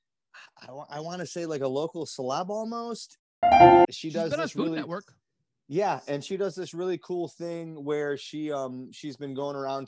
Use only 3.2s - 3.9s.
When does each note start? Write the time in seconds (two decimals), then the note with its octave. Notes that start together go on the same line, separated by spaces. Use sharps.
3.43 F5
3.52 G5
3.60 F3 C4 F4 F5 A5